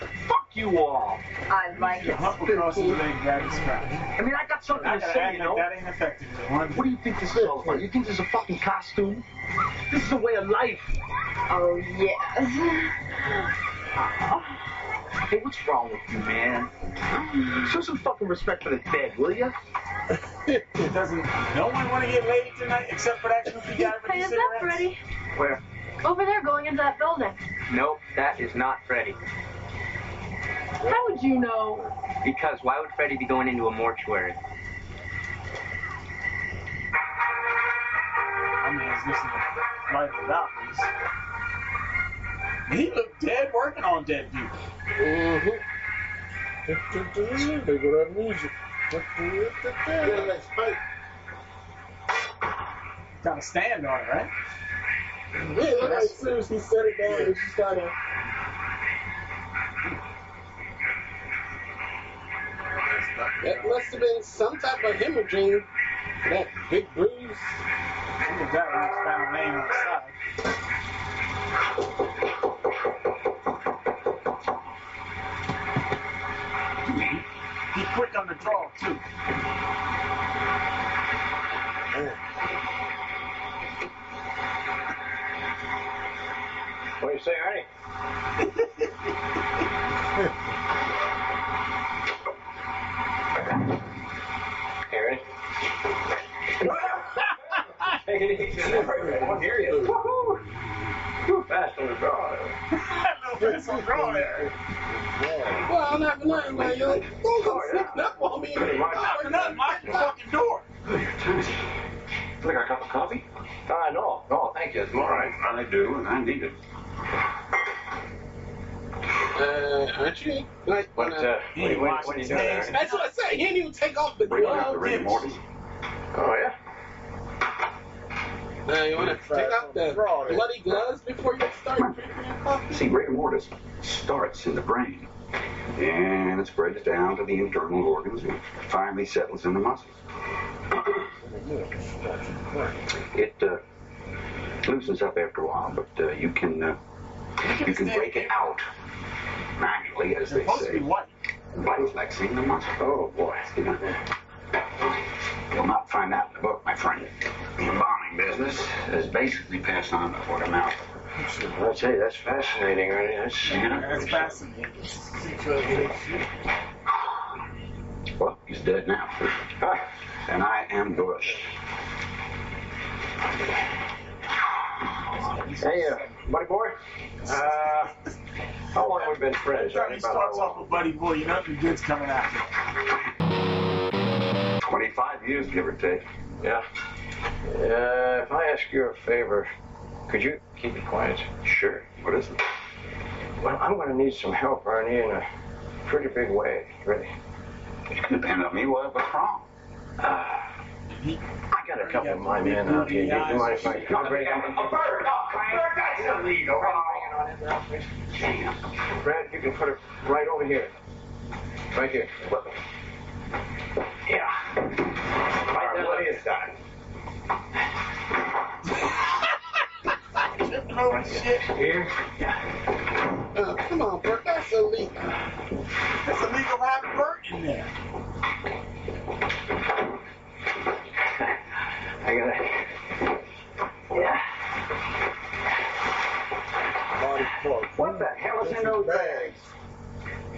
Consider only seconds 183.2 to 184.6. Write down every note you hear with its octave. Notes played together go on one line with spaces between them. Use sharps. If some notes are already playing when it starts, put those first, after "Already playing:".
Already playing: G2 E3
F#4 A#4
A#2 G3 G4 B4
A#4 C#5
A#4 C#5
B4 D5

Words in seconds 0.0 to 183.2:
Fuck you all. I like You it. hump across his leg, grab his scratch. I mean, I got something I to say, act you know? that ain't affected me What do you think this is all about? You think this is a fucking costume? This is a way of life. Oh, yeah. Hey, what's wrong with you, man? Show some fucking respect for the dead, will ya? It doesn't. No one want to get laid tonight except for that goofy guy with Hey, the is that cigarettes. Freddy? Where? Over there going into that building. Nope, that is not Freddy. How would you know? Because why would Freddy be going into a mortuary? I mean, because this is right about this. He looked dead working on dead people. Mm-hmm. They go that music. Get that spike. Got a stand on it, right? Yeah, like seriously set it down and just kind of. That must have been some type of hemorrhaging. That big bruise. Found laying on the side. He quick on the draw too. You say, Ernie? hey, Ernie. Take it easy. I won't hear you. Woohoo! Too fast on the draw. Fast on the draw there. Well, I'm not nothing, man. Yo, don't come sneaking up on me. For nothing. Lock the fucking door. Like a cup of coffee? No, no, thank you. It's all right. I do, and I need it. Uh, aren't you? Like, What, uh, what, do you- what, what are you doing? That's what I said. He didn't even take off the Bring out the glove. rigor. Oh, yeah? Uh, you want to take out the bloody gloves before you start drinking your coffee? See, rigor mortis starts in the brain and it spreads down to the internal organs and finally settles in the muscles. It uh, loosens up after a while, but uh, you can uh, you can break it out manually, as they supposed to say, be white. by flexing the muscle. Oh boy, you know. You'll not find that in the book, my friend. The embalming business is basically passed on by word of mouth. I'll tell you, that's fascinating, Ernie. That's, That's fascinating. Well, he's dead now. and I am Bush. Hey, uh, buddy boy. Uh, how long have we been friends? Ernie? About starts off with Buddy Boy. You know nothing good's coming after.